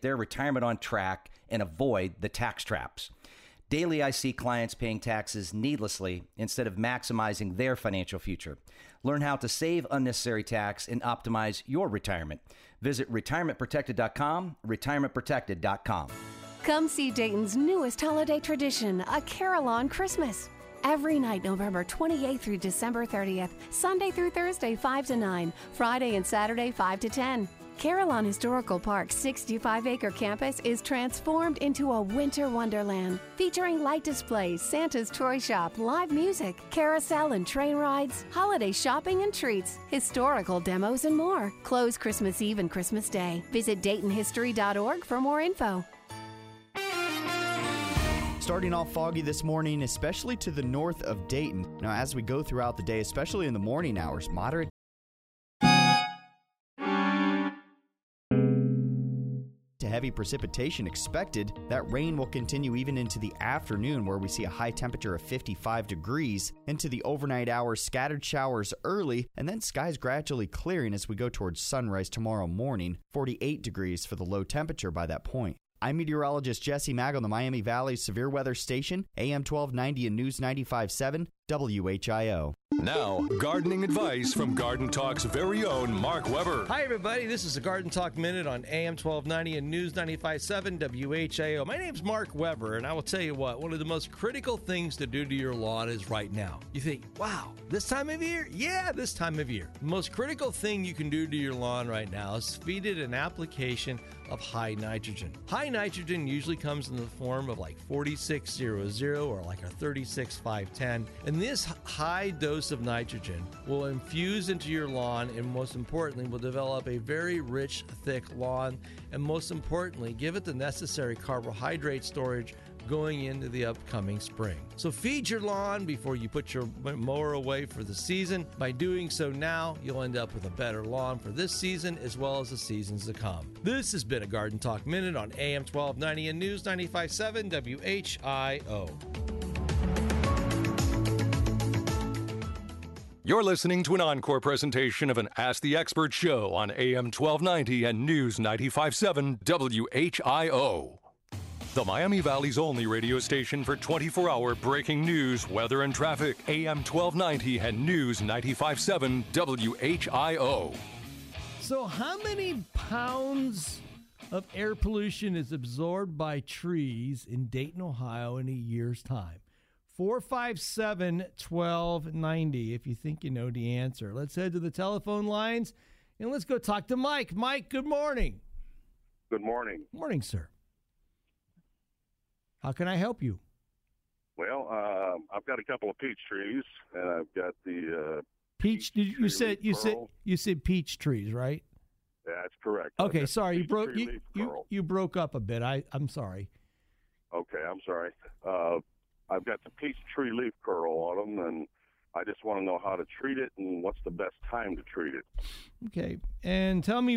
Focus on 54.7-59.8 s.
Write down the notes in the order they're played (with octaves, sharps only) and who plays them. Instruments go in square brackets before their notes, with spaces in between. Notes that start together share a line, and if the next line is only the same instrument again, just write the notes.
[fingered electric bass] C#3 F3 B3 [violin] F#5 D#6 [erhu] G#5
[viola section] G3 C#4 D4
[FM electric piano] C3 G#3 B3